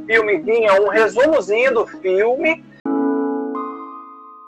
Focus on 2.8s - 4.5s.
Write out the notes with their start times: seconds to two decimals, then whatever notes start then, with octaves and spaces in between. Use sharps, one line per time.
2.85 B3 C#4 E4 A4 F#6
3.55 C6 D6 D#6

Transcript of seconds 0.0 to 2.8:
filme, vinha um resumozinho do filme